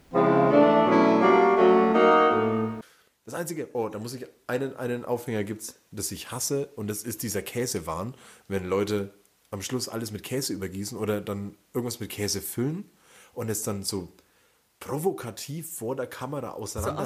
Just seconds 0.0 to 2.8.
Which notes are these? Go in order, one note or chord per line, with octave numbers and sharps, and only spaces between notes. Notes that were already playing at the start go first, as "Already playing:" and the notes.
C#3 F3 G#3 C4 E4
E3 A3 D4
B2 F#3 A3 C#4 E4
G3 A#3 D4 F#4
F#3 A3 C#4 F#4
A#3 D#4 F#4
A2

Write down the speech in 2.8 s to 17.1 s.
Das Einzige, oh, da muss ich einen, einen Aufhänger gibt's, das ich hasse, und das ist dieser Käsewahn, wenn Leute am Schluss alles mit Käse übergießen oder dann irgendwas mit Käse füllen und es dann so provokativ vor der Kamera So auseinanderreißen.